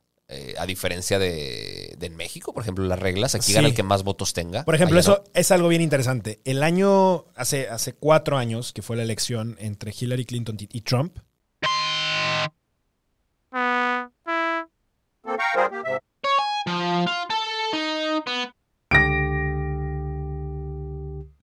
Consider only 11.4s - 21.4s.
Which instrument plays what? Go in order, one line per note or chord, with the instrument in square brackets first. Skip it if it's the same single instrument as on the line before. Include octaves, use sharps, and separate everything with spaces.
[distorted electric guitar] D#3 C6
[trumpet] B3
E4
[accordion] A#3 C4 A4
F5 G5 A#5 C#6
G3 C4 F4 G#4 A#4 C5
A#3 G4
G#2 C3 E5
[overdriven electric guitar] C#5
G#5
F3
F4
A4
D#4
B3
[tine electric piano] C#2 D3 G4 [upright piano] A#6 D7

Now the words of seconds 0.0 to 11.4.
eh, a diferencia de, de en México, por ejemplo, las reglas, aquí Sí. gana el que más votos tenga. Por ejemplo, eso es algo bien interesante. El año, hace, hace cuatro años, que fue la elección entre Hillary Clinton y Trump,